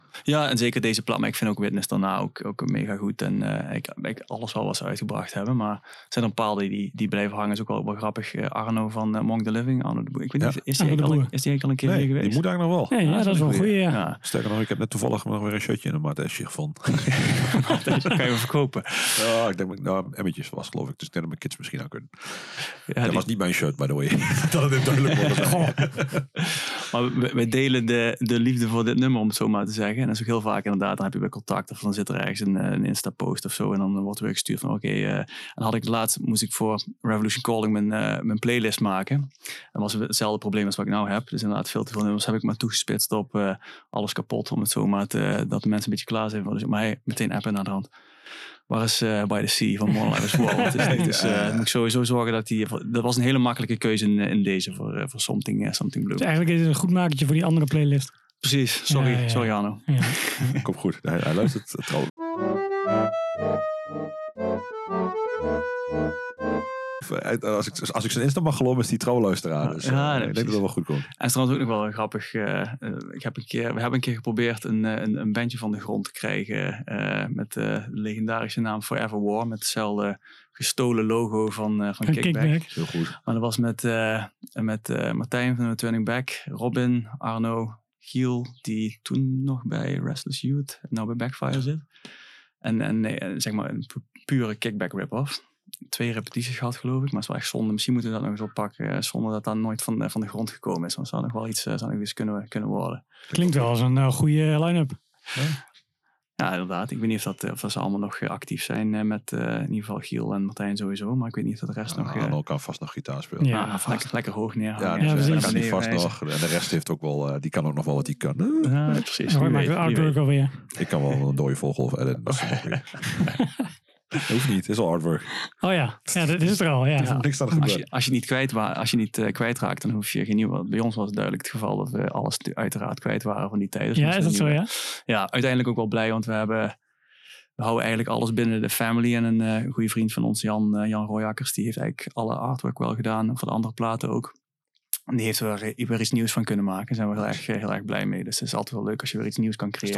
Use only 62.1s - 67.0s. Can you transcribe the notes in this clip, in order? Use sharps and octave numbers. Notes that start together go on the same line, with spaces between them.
E4
A2 G3 F#4
G4
G4
A2 G3 E5
E5
G2 D#3 A3 D#5
G2 D#3 A3
F#2 F#3 A3 C5
B4
A4
F#2 F#3 A3 G4
F#4
A4
B4
A4
D#2 D#3 A3 B4
D#2 D#3 A3
E2 D#3 A3 C5